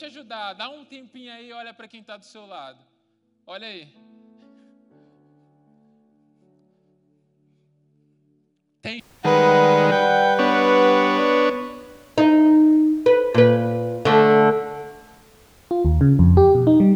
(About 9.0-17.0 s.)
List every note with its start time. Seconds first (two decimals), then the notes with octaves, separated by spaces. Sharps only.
9.25 D#3 G3 G#3 B4 F#5
9.92 B4 G5
10.39 B3 D4 C#5
12.18 D#4
13.06 B4
13.34 A#2 B4
14.05 D3 A3
15.71 F4
15.85 D#2
16.01 C#3
16.19 F2
16.37 G4
16.55 B2
16.67 D#4
16.80 G3